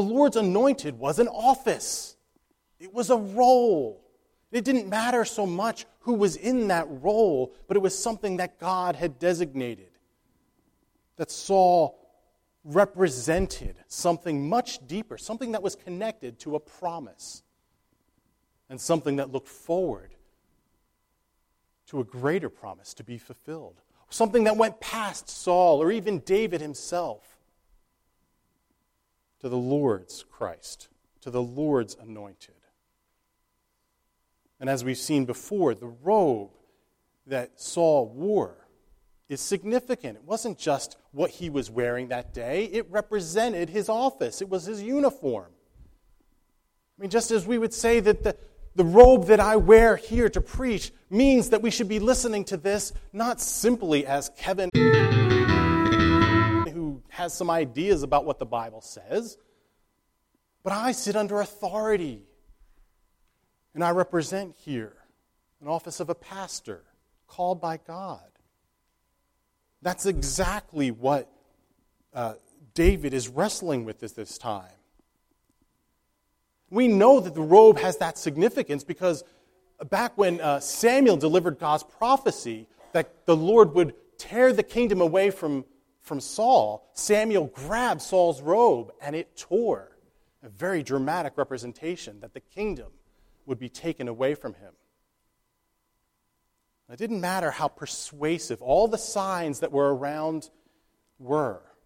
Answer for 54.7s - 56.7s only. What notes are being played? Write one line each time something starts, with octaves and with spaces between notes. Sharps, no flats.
B2 D#3 A4
A2 C3
G4
A2 C3
F#4
G2 B2
E2 G2 E4
G2
A2
E2 G2
F#2 A2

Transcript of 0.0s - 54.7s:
Lord's anointed was an office. It was a role. It didn't matter so much who was in that role, but it was something that God had designated. That Saul represented something much deeper, something that was connected to a promise, and something that looked forward to a greater promise to be fulfilled. Something that went past Saul or even David himself to the Lord's Christ, to the Lord's anointed. And as we've seen before, the robe that Saul wore is significant. It wasn't just what he was wearing that day, it represented his office, it was his uniform. I mean, just as we would say that the, the robe that I wear here to preach means that we should be listening to this not simply as Kevin